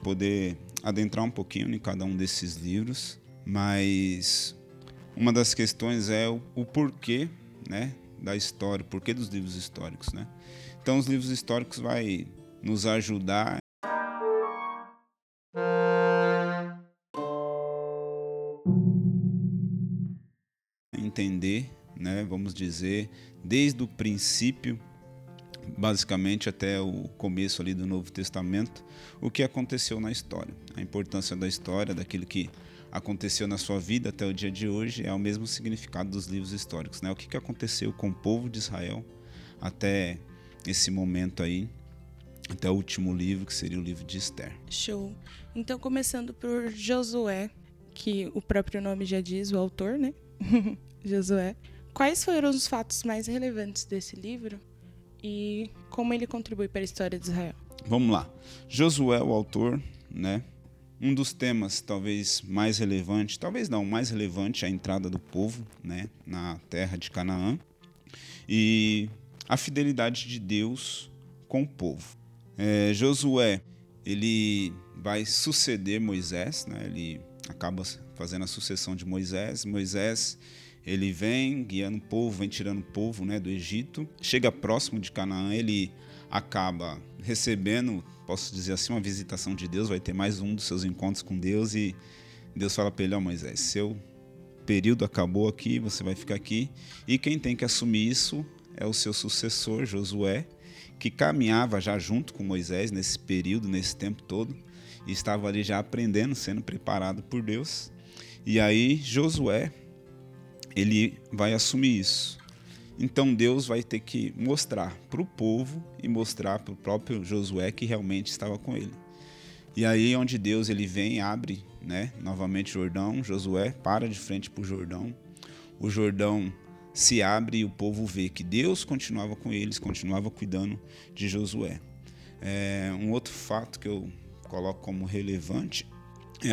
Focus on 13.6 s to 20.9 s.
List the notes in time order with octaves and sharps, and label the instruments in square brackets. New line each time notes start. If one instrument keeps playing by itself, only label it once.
[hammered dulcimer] G3 A#3 D#4
[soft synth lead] A4
C#6
[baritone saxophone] F3 [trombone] A#4
[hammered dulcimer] D3 C5
[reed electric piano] A#2 D3 F3 F#3